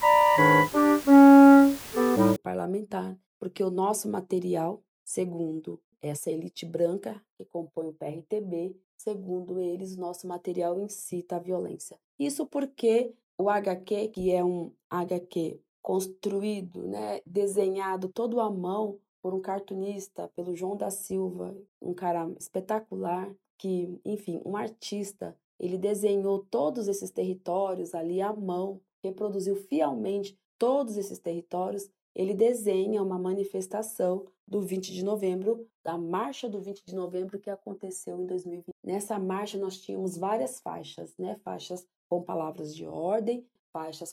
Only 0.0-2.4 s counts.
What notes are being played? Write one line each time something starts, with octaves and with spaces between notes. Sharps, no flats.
D5 A#5 B5
G#2 D#3 D4 B4 C#5 B5
D4 G4
C#4
B3 G4 A4
A2 G3 D#4